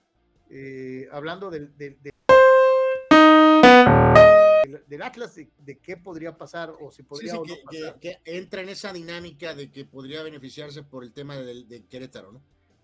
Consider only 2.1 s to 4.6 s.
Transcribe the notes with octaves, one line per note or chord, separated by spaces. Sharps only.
C5
D#4
B3
D#1
D#5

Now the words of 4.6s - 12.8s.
Atlas, de, qué podría pasar o si podría que, entra en esa dinámica de que podría beneficiarse por el tema del, Querétaro, ¿no?